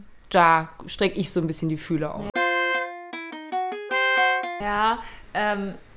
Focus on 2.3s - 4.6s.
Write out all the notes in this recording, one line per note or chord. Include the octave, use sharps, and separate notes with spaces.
F4 C5
F4
E4
D#4
F#4
G#4
G4 C5
F#4
F4